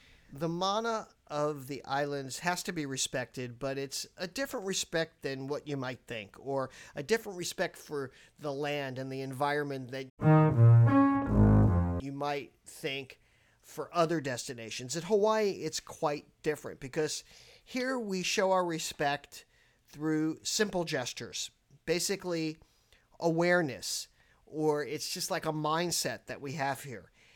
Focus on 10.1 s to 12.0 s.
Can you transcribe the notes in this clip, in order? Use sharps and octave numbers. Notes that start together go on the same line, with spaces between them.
D#3
A#2
C#4
G#1
F2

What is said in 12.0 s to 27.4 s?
you might think for other destinations. In Hawaii, it's quite different because here we show our respect through simple gestures, basically awareness, or it's just like a mindset that we have here.